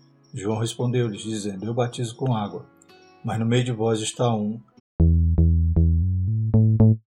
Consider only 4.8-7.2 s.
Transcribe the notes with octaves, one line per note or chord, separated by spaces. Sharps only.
E2
E2
E2
F#2
A2
A2
A2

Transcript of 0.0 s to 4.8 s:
João respondeu-lhes, dizendo: Eu batizo com água, mas no meio de vós está um,